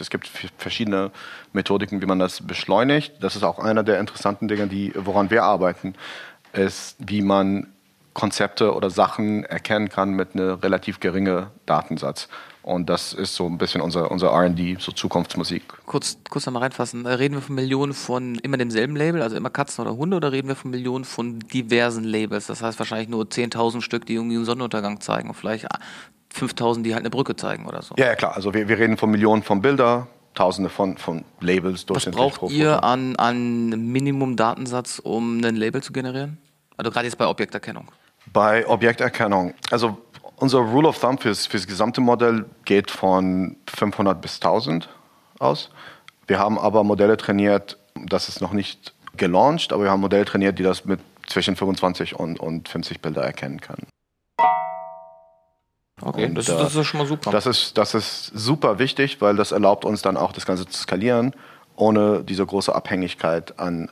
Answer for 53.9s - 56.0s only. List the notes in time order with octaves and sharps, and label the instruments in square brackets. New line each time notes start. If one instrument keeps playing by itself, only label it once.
[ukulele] E5 F#5 [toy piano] A#5 C6 D6